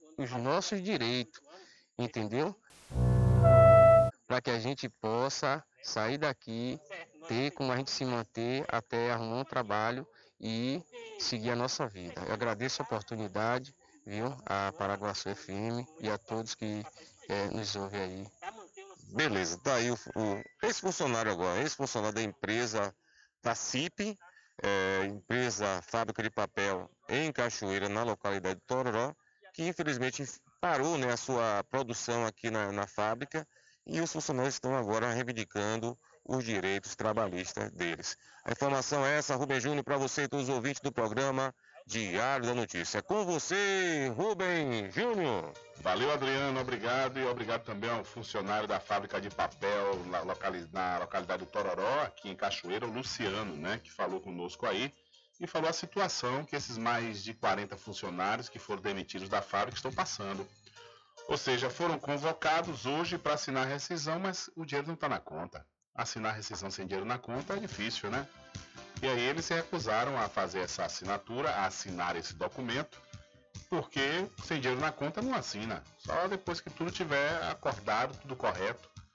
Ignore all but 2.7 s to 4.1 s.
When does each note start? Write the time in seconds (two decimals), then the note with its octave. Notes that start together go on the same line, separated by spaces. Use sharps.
2.92 B1 G2
3.44 E5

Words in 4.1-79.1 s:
Para que a gente possa sair daqui, ter como a gente se manter até arrumar um trabalho e seguir a nossa vida. Eu agradeço a oportunidade viu? A Paraguaçu FM e a todos que é, nos ouvem aí. Beleza, tá aí o, o ex-funcionário agora, ex-funcionário da empresa da CIP, é, empresa fábrica de papel em Cachoeira, na localidade de Tororó, que infelizmente parou né, a sua produção aqui na, na fábrica e os funcionários estão agora reivindicando os direitos trabalhistas deles. A informação é essa, Rubem Júnior, para você e todos os ouvintes do programa Diário da Notícia. Com você, Rubem Júnior. Valeu, Adriano, obrigado. E obrigado também ao funcionário da fábrica de papel na, localidade do Tororó, aqui em Cachoeira, o Luciano, né, que falou conosco aí e falou a situação que esses mais de 40 funcionários que foram demitidos da fábrica estão passando. Ou seja, foram convocados hoje para assinar a rescisão, mas o dinheiro não está na conta. Assinar rescisão sem dinheiro na conta é difícil, né? E aí eles se recusaram a fazer essa assinatura, a assinar esse documento, porque sem dinheiro na conta não assina. Só depois que tudo tiver acordado, tudo correto,